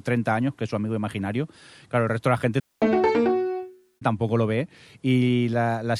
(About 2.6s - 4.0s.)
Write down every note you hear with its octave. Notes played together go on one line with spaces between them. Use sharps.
A3
F#4
A4
A#3
F#4